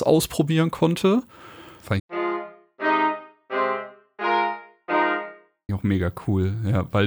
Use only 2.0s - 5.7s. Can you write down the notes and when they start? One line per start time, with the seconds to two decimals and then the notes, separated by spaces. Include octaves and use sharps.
2.11 F3 G#3 F4
2.80 C3 G#3 D#4
3.50 C3 G#3 C4
4.19 G#3 F4 A#4
4.89 F3 G#3 D#4 A#4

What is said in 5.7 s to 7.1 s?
ich auch mega cool, ja, weil